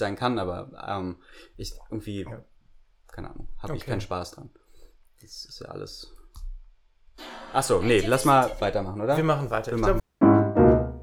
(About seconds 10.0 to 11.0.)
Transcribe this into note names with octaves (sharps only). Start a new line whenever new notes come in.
G#2 G3 C#4 E4
C#2 B2 A#3 D#4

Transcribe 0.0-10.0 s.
sein kann, aber ähm, ich irgendwie, Ja. keine Ahnung, habe ich Okay. keinen Spaß dran. Das ist ja alles. Ach so, nee, lass mal weitermachen, oder? Wir machen weiter. Wir ich glaube,